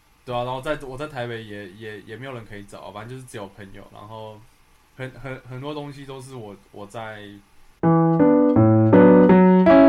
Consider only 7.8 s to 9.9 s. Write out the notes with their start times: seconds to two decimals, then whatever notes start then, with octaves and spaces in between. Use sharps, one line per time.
7.83 E3
8.19 B3 D4
8.56 A2
8.93 F#3 B3 D4
9.29 F#3
9.66 C#4 E4